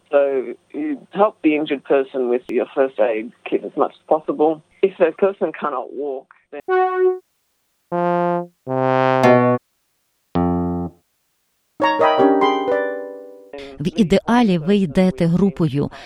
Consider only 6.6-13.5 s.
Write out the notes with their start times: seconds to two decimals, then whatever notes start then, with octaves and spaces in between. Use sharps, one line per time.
6.68 F#4
7.92 F3
8.68 C3
9.23 B2
10.35 F2
11.80 D#4 C#5 A#5
11.99 A#4 C#5 D#5 E5 G5 B5
12.18 C#4 D4 G4 A#4 C#5
12.41 G#4 G5 B5 C6
12.68 B4 D5